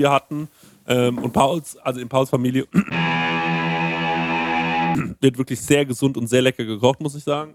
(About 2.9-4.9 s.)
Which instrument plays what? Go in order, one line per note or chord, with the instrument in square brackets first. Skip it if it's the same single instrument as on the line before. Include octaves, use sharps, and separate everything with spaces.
[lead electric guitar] E2 E3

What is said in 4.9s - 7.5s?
wird wirklich sehr gesund und sehr lecker gekocht, muss ich sagen.